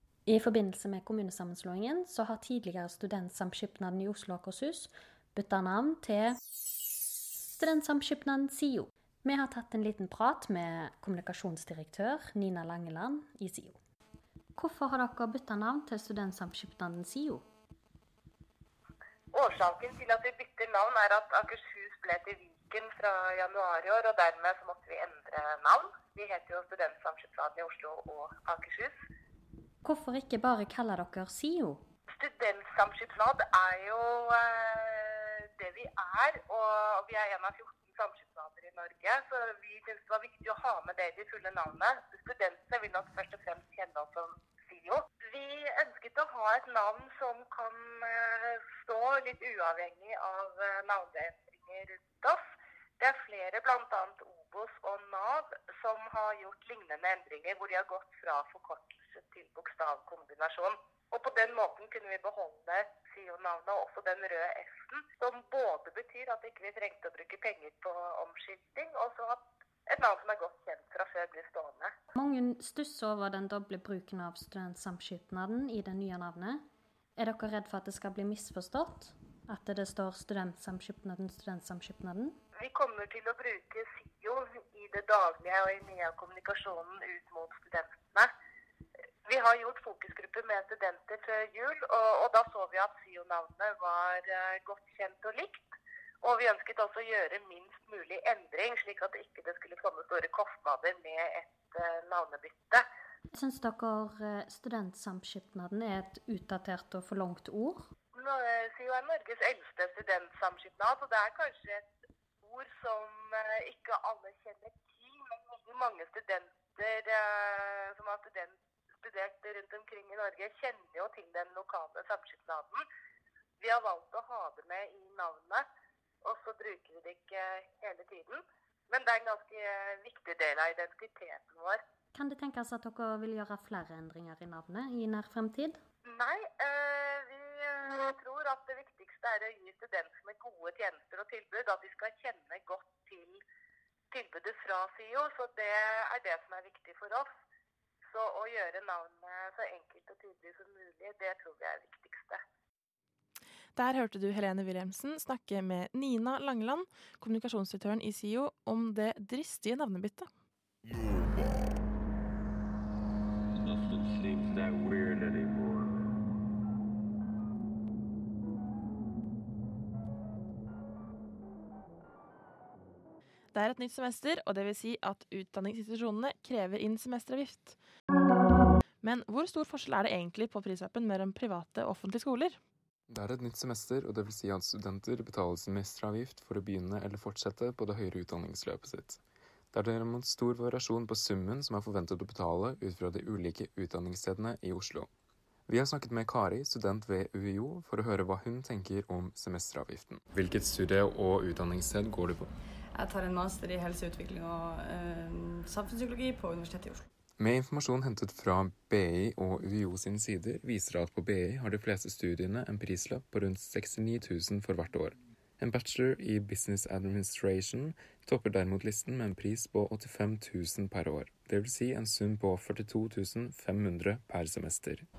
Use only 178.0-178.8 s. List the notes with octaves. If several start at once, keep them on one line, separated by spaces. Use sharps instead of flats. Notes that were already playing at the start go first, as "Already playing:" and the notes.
F#3 C#4
B3
D#2 B3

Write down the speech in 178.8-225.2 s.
Men hvor stor forskjell er det egentlig på prislappen mellom private og offentlige skoler? Det er et nytt semester, og det vil si at studenter betaler semesteravgift for å begynne eller fortsette på det høyere utdanningsløpet sitt. Det er derimot stor variasjon på summen som er forventet å betale ut fra de ulike utdanningsstedene i Oslo. Vi har snakket med Kari, student ved UiO, for å høre hva hun tenker om semesteravgiften. Hvilket studie og utdanningssted går du på? Jeg tar en master i helseutvikling og øh, samfunnspsykologi på Universitetet i Oslo. Med informasjon hentet fra BI og UiO sine sider, viser det at på BI har de fleste studiene en prislapp på rundt 69 000 for hvert år. En bachelor i business administration topper derimot listen med en pris på 85 000 per år. Det vil si en sum på 42 500 per semester.